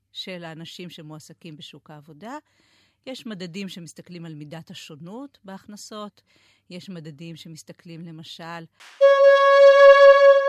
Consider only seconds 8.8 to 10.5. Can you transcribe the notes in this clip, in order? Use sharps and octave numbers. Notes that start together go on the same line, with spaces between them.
C#5
C#5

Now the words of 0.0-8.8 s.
של האנשים שמועסקים בשוק העבודה. יש מדדים שמסתכלים על מידת השונות בהכנסות, יש מדדים שמסתכלים למשל